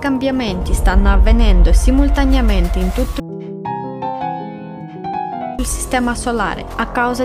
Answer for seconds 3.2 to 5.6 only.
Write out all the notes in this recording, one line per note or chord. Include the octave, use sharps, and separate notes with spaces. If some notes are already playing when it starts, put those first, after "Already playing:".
Already playing: E3
G3
G3
C3 G#5 A#5
C4
C4 G5 A5
E3 F#5 G#5
G#3
E3
D#3
F#3
G5
F#3 F#5 G#5
B3 F5 G5
E5 F#5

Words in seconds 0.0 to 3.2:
cambiamenti stanno avvenendo simultaneamente in tutto